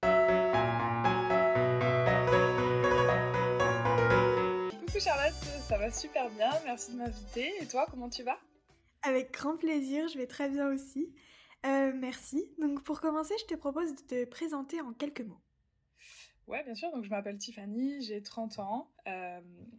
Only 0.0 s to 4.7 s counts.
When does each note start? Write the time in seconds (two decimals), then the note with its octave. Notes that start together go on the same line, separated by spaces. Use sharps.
0.03 F#3 E5
0.28 F#3
0.53 A#2 G#5
0.79 A#2
1.04 F#3 G#5
1.30 F#3 E5
1.55 B2
1.81 B2 E5
2.06 F#3 D#5
2.27 B4
2.32 F#3 C#5
2.58 B2 B4
2.83 B2 C#5
2.91 B4
2.98 C#5
3.09 F#3 D#5
3.34 F#3 B4
3.60 A#2 C#5
3.85 A#2 B4
3.98 A#4
4.10 F#3 B4
4.37 F#3